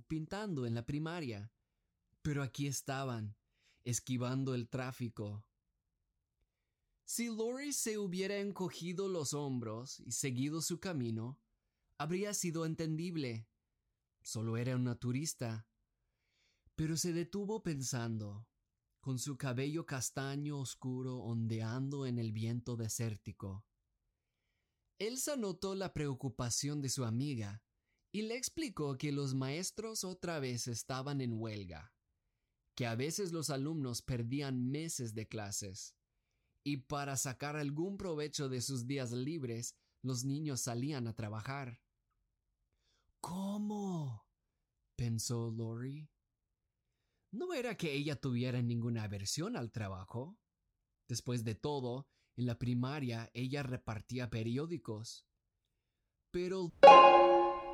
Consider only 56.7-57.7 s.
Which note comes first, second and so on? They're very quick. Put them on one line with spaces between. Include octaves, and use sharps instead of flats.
C#5 G#5 F4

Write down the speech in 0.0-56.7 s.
pintando en la primaria. Pero aquí estaban, esquivando el tráfico. Si Lori se hubiera encogido los hombros y seguido su camino, habría sido entendible. Solo era una turista. Pero se detuvo pensando, con su cabello castaño oscuro ondeando en el viento desértico. Elsa notó la preocupación de su amiga y le explicó que los maestros otra vez estaban en huelga, que a veces los alumnos perdían meses de clases, y para sacar algún provecho de sus días libres, los niños salían a trabajar. ¿Cómo? pensó Lori. No era que ella tuviera ninguna aversión al trabajo. Después de todo, en la primaria ella repartía periódicos. Pero